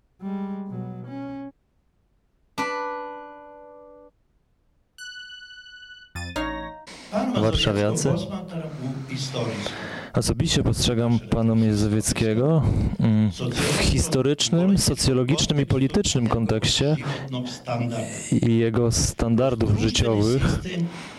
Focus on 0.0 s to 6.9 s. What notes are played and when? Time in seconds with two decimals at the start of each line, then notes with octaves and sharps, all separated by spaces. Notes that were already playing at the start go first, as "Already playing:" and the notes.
0.21 G3 G#3
0.67 B2 F#3
1.06 C#4
2.58 D4 B4
4.98 F#6
6.15 F2 A6 D#7
6.36 A1 D#4 C#5 F5 A#6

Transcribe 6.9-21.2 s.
Warszawiacy. Osobiście postrzegam pana Miezowieckiego mm, w historycznym, socjologicznym i politycznym kontekście i jego standardów życiowych